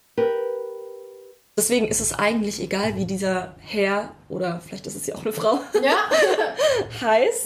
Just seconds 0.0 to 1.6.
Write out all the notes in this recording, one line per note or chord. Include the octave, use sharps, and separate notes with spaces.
G4 A#4 B4